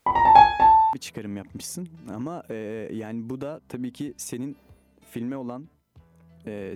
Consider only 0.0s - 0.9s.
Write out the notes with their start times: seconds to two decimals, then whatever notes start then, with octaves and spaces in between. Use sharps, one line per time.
0.06 B5
0.15 A#5
0.25 A5
0.35 G#5
0.60 A5